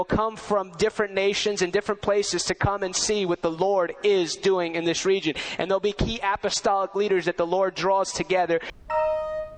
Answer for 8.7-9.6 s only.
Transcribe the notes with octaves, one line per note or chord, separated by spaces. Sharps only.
D#5 A#5 E6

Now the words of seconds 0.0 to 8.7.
come from different nations and different places to come and see what the Lord is doing in this region. And there'll be key apostolic leaders that the Lord draws together.